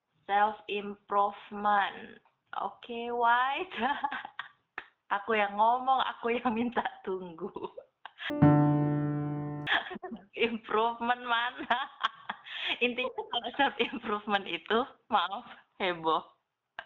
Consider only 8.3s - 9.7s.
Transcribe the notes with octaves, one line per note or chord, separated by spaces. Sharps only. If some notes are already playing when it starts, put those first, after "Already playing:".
Already playing: D4
D3